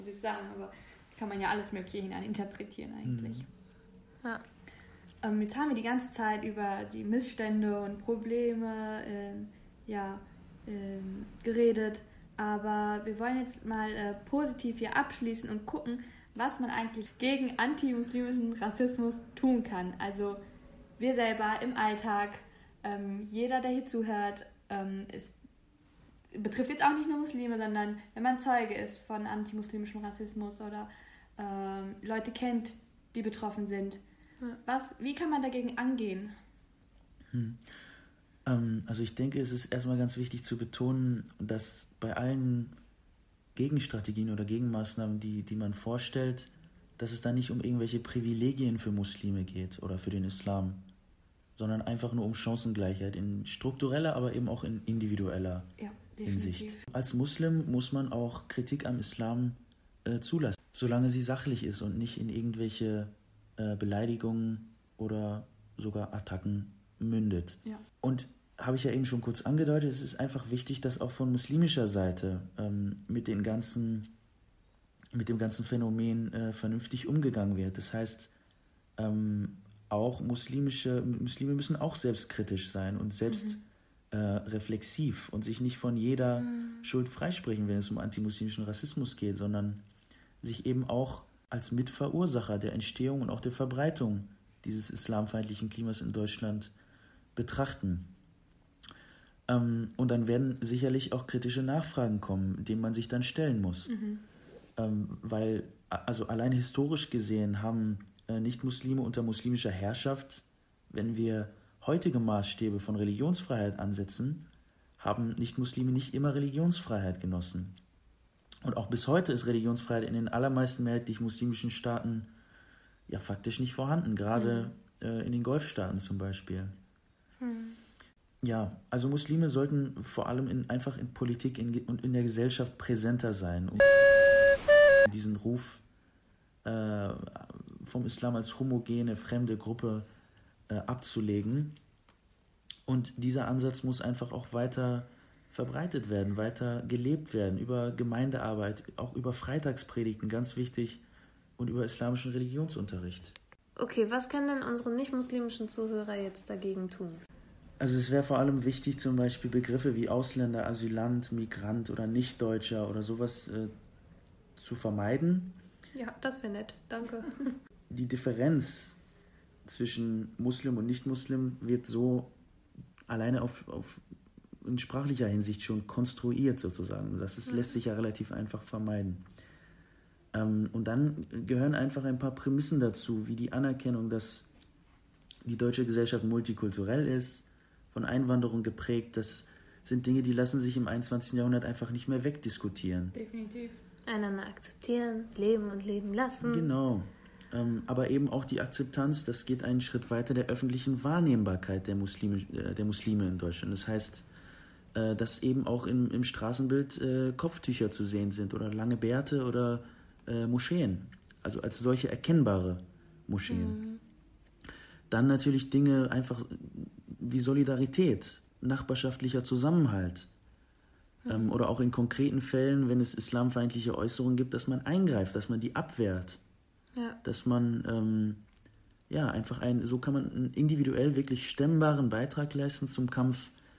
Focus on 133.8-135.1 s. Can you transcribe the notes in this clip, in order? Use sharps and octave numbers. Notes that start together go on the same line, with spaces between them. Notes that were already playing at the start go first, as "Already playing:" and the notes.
Already playing: C#5
D5
C#5